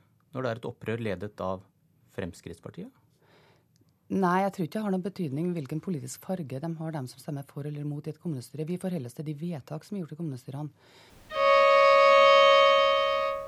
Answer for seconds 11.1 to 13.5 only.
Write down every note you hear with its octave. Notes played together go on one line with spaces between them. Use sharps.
C#5 D#5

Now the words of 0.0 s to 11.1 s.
når det er et opprør ledet av Fremskrittspartiet? Nei, jeg tror ikke det har noen betydning hvilken politisk farge de har, dem som stemmer for eller mot i et kommunestyre. Vi forholder oss til de vedtak som er gjort i kommunestyrene.